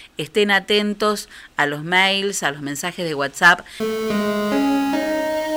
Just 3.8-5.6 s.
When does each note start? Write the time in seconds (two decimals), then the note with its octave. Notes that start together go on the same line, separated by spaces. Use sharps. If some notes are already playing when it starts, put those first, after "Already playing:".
Already playing: A3
4.10 G#3
4.52 C#4
4.93 D#4